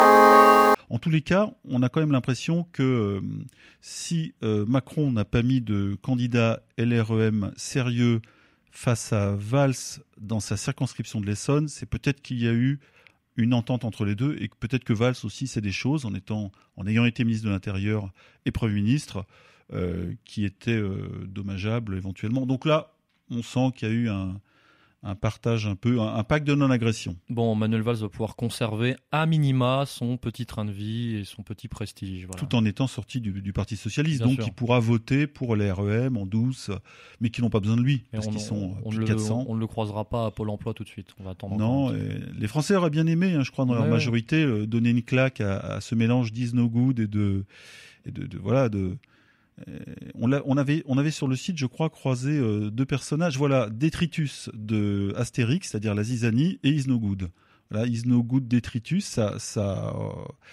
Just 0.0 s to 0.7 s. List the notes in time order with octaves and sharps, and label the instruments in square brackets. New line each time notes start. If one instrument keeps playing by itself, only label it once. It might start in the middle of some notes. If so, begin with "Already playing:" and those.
Already playing: [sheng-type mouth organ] A3 C4 D#4 G#4
C#5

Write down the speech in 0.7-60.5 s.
En tous les cas, on a quand même l'impression que euh, si Macron n'a pas mis de candidat LREM sérieux face à Valls dans sa circonscription de l'Essonne, c'est peut-être qu'il y a eu une entente entre les deux et peut-être que Valls aussi sait des choses en étant, en ayant été ministre de l'Intérieur et Premier ministre, euh, qui étaient euh, dommageables éventuellement. Donc là, on sent qu'il y a eu un, un partage un peu, un, pacte de non-agression. Bon, Manuel Valls va pouvoir conserver à minima son petit train de vie et son petit prestige. Voilà. Tout en étant sorti du, du Parti Socialiste, donc il pourra voter pour les REM en douce, mais qui n'ont pas besoin de lui, parce qu'ils sont on, plus on 400. On, ne le croisera pas à Pôle emploi tout de suite, on va attendre. Non, les Français auraient bien aimé, hein, je crois, dans leur majorité, euh, donner une claque à, à ce mélange d'is no good et de, et de, de voilà, de euh, on, on, avait, on avait sur le site, je crois, croisé euh, deux personnages. Voilà, Détritus de Astérix, c'est-à-dire la zizanie, et Is No Good. Voilà, Is No Good Détritus, ça, ça, euh,